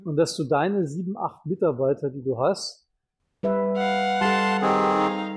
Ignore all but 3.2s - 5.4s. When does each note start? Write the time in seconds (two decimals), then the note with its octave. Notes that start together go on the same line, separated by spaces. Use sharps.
3.43 G3 B4 E5
3.77 F5 F#5
4.21 G3 A4 A5 C6
4.62 D#3 C4 G4 G#4
4.96 D#4 F5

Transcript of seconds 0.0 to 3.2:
Und dass du deine sieben, acht Mitarbeiter, die du hast,